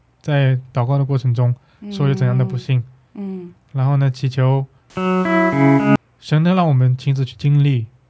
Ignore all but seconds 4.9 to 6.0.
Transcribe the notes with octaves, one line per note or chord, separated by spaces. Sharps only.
F#3
E4
C#3
G#3